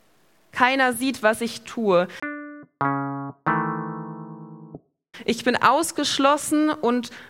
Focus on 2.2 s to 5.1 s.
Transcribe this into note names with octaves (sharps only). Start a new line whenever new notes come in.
D4
C#3 C#4
D#3 E3 A3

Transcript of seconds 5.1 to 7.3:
Ich bin ausgeschlossen und